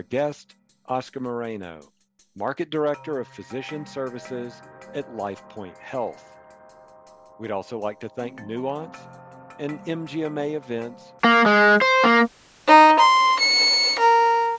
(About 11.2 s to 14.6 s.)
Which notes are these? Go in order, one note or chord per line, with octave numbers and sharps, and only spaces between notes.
A#3
G#3
C5
A#3
D#4
C6
C#7
A#4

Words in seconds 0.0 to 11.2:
guest, Oscar Moreno, Market Director of Physician Services at LifePoint Health. We'd also like to thank Nuance and MGMA Events